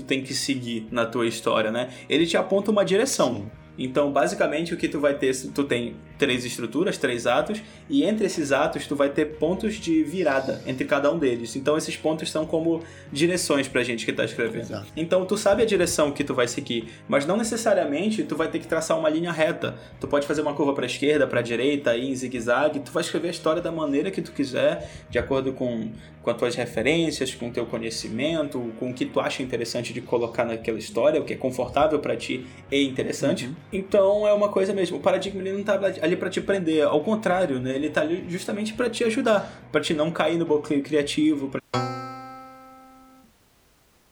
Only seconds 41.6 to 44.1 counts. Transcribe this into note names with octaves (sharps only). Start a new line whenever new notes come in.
B2 C4 C#6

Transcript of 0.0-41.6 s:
tem que seguir na tua história, né? Ele te aponta uma direção. Então, basicamente, o que tu vai ter, tu tem três estruturas, três atos, e entre esses atos tu vai ter pontos de virada entre cada um deles. Então, esses pontos são como direções pra gente que tá escrevendo. Exato. Então, tu sabe a direção que tu vai seguir, mas não necessariamente tu vai ter que traçar uma linha reta. Tu pode fazer uma curva para esquerda, para direita, aí em zigue-zague. Tu vai escrever a história da maneira que tu quiser, de acordo com, com as tuas referências, com o teu conhecimento, com o que tu acha interessante de colocar naquela história, o que é confortável para ti e interessante. Uhum. Então é uma coisa mesmo. O paradigma ele não tá ali para te prender, ao contrário, né? Ele tá ali justamente para te ajudar, para te não cair no bloqueio criativo, para